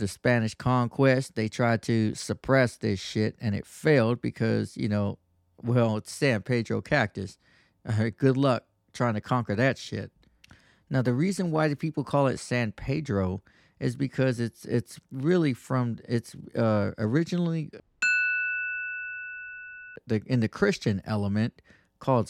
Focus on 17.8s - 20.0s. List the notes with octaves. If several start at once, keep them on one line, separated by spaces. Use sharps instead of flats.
F#6 E7